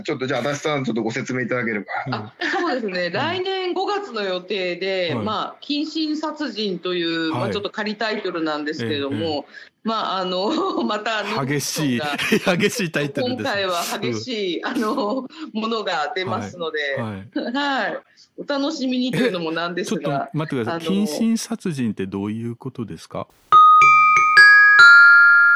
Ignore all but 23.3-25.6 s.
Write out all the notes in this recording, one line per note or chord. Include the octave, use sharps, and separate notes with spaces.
D#6
D7
C#7
G#6
F6